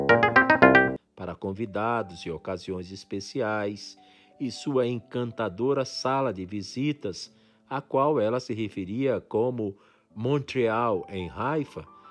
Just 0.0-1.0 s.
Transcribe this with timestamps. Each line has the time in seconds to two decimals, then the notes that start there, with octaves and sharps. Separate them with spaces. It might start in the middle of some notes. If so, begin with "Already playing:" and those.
Already playing: C#2
0.09 A#2 A#4
0.23 G#4
0.36 C4 G4
0.50 D#4
0.62 C2 F4
0.75 G4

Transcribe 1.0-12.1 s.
para convidados e ocasiões especiais, e sua encantadora sala de visitas, a qual ela se referia como Montreal em Haifa,